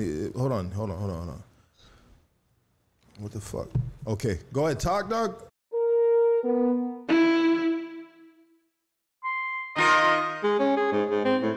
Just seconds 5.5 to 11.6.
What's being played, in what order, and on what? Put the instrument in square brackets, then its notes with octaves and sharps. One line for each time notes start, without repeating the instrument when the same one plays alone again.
[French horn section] A#4
B3
[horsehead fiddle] E4
[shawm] C6
[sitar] D#3 F4 A#4 [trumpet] D#5 [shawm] A#5
[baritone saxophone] G#3
C#4
G#4
G#2
G#2
C4
A2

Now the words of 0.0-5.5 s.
Uh, Hold on, hold on, hold on, hold on. What the fuck? Okay, go ahead. Talk, dog.